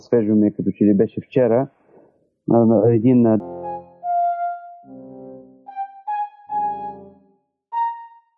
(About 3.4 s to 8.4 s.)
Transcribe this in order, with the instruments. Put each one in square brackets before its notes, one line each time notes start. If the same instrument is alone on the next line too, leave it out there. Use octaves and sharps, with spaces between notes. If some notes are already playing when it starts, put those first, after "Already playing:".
Already playing: [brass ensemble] F2 C3 F3 C4
G#5
F5
C#2 C3 G3 C4
G5
G#5
F2 C#3 G3 G#5
A#5